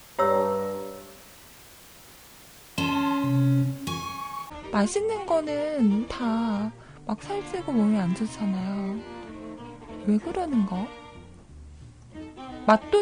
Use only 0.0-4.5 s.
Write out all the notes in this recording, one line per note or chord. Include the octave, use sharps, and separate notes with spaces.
G2 G4 C#5 A#5 E6
C#4 A5 C6
C3
G#5 C#6